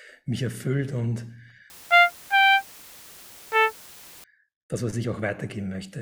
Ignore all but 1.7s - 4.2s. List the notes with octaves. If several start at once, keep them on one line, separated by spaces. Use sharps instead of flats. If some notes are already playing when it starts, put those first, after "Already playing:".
F5
G5
A4